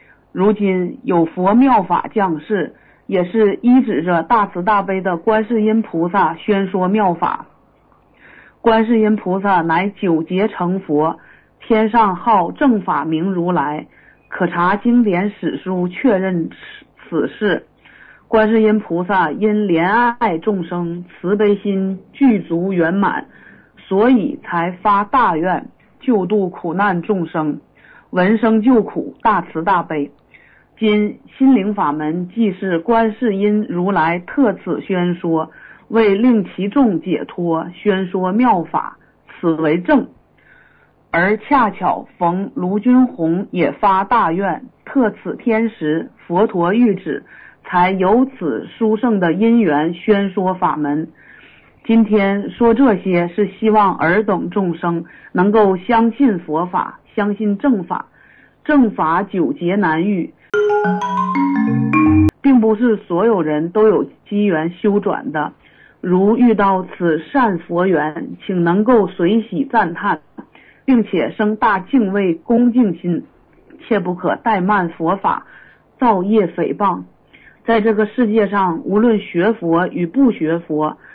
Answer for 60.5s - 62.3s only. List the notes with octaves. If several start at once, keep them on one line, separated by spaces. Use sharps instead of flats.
G#4
G#5
F#3
B5
C6
C#4
A3
C3
D#4
F#2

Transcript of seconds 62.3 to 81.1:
并不是所有人都有机缘修转的，如遇到此善佛缘，请能够随喜赞叹，并且生大敬畏恭敬心，切不可怠慢佛法，造业诽谤。在这个世界上，无论学佛与不学佛，